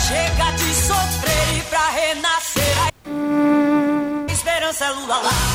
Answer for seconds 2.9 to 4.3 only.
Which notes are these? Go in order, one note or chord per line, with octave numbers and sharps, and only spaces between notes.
D4